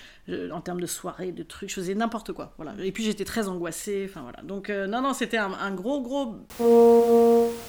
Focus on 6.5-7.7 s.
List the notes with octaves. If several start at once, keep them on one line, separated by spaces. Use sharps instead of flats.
A#3
A#3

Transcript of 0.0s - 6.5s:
je- en termes de soirée, de trucs, je faisais n'importe quoi, voilà, et puis j'étais très angoissée, enfin voilà, donc euh, non, non, c'était un, un gros, gros,